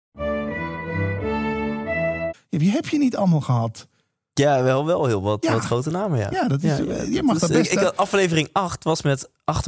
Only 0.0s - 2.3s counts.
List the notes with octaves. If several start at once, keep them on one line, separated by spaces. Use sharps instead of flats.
D2 D3 D5
E2 E3 B4
G2 E3 B4
D2 D3 A4
D2 D3
E2 E3 E5